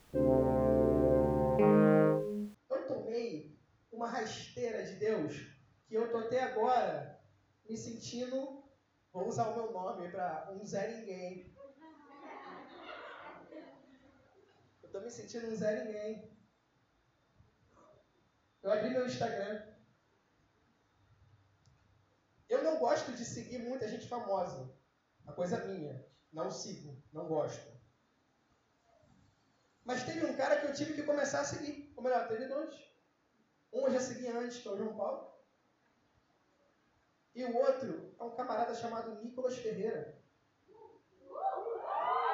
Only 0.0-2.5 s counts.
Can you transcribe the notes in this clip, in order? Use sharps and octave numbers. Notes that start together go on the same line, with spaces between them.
D2 C3 C5
D#3 G#3